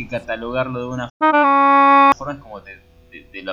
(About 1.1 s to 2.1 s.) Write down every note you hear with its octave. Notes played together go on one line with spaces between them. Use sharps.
D#4
D4
C#4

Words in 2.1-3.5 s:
forma, es como de lo